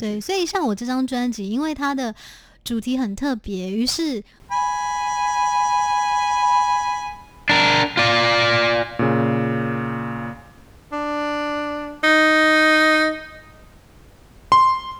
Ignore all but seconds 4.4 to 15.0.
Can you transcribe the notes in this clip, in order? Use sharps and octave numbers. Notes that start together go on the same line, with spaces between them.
G#5 B5
D4 A#4
F4 D5
A#2 C#3
D4
D#4
C6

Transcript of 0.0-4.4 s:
对对，所以像我这张专辑，因为它的主题很特别，于是